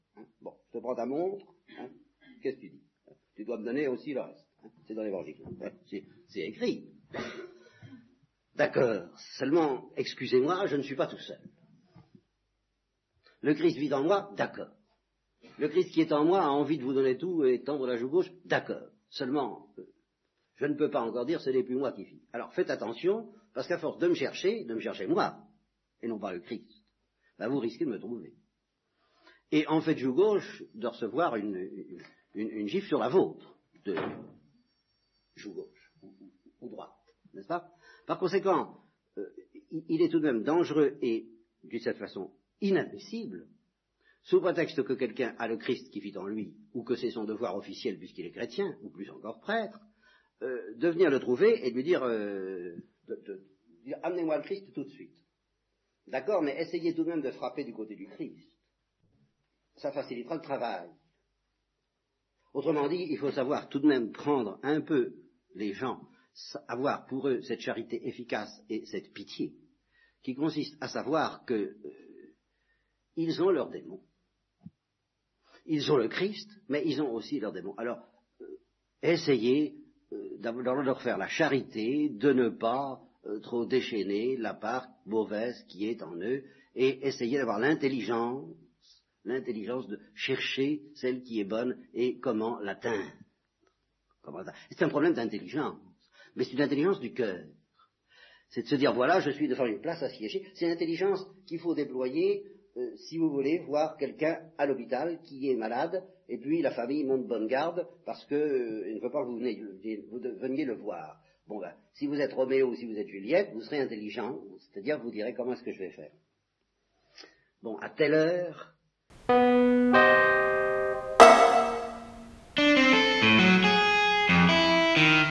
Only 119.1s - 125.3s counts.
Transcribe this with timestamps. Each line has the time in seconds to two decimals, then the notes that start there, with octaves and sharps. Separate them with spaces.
119.29 B3
119.93 G4 C5 D#5
121.20 A#3 E5 F#5
122.58 D4
122.77 C4
122.93 A4
123.22 A2
123.39 F#3
123.64 G#4
124.29 F2
124.49 E4
124.96 D#3